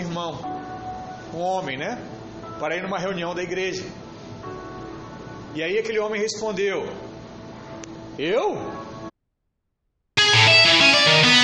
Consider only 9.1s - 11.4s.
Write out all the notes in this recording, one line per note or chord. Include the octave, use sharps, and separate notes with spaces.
G#4
A2
E5
E3
C#4
D5
D#3
B3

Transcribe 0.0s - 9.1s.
irmão, um homem, né? Para ir numa reunião da igreja. E aí aquele homem respondeu: Eu?